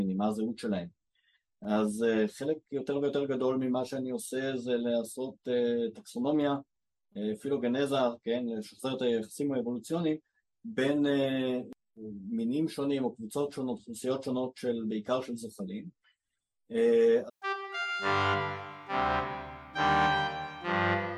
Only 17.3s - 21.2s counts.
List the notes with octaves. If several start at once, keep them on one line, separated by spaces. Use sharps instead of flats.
G4
F5
G2 D3 G3
D2 C3 G3
D#2 D3 G3 G5
G2 F3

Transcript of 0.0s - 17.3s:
מינים, מה הזהות שלהם. אז uh, חלק יותר ויותר גדול ממה שאני עושה זה לעשות uh, טקסונומיה, uh, פילוגנזה, כן, לשחזר את היחסים האבולוציוניים בין uh, מינים שונים או קבוצות שונות, אוכלוסיות שונות של, בעיקר של זוחלים, uh,